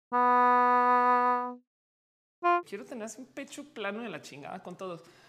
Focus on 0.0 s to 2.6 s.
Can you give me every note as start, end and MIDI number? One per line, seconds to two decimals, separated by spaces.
0.13 1.53 59
2.44 2.56 65